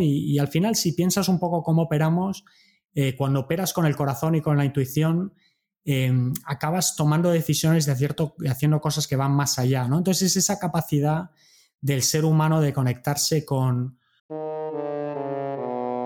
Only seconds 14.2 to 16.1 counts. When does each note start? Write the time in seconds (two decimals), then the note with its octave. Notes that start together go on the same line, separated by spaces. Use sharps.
14.31 D#3
14.73 D3
15.15 C#3
15.57 B2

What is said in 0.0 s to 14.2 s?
Y, al final, si piensas un poco cómo operamos, eh, cuando operas con el corazón y con la intuición, em, acabas tomando decisiones de cierto, y haciendo cosas que van más allá, ¿no? Entonces es esa capacidad del ser humano de conectarse con,